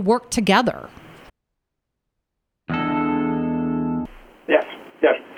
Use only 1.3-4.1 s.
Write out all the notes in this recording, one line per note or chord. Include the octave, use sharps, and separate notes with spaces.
E2 G#3 D4 A4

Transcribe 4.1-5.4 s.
Yes. Yes.